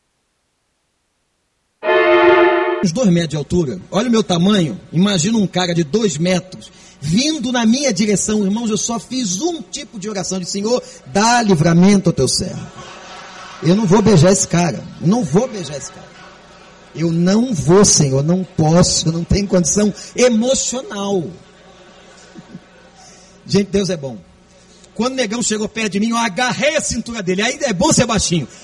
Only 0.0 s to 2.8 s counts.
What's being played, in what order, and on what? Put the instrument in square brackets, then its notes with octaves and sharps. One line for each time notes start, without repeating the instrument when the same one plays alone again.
[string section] F4 F#4 A4 D#5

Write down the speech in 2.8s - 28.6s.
uns dois metros de altura. Olha o meu tamanho, imagina um cara de dois metros vindo na minha direção, irmãos, eu só fiz um tipo de oração de Senhor, dá livramento ao teu servo. Eu não vou beijar esse cara, não vou beijar esse cara. Eu não vou, Senhor, não posso, eu não tenho condição emocional. Gente, Deus é bom. Quando o negão chegou perto de mim, eu agarrei a cintura dele. Aí é bom ser baixinho.